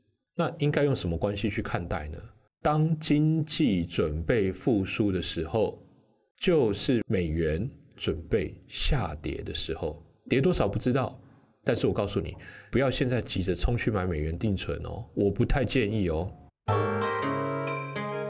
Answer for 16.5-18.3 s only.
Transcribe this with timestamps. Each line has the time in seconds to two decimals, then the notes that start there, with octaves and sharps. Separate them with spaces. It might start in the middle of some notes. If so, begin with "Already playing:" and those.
16.68 G#2 A#3 G4 A4 A#4 C#5
17.01 C5 D#5 B5
17.22 C#3 E4 A#4
17.67 C5 D7
17.96 G#3 G#4
18.11 A#4 G#5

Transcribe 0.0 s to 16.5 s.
那应该用什么关系去看待呢？当经济准备复苏的时候，就是美元准备下跌的时候，跌多少不知道。但是我告诉你，不要现在急着冲去买美元定存哦，我不太建议哦。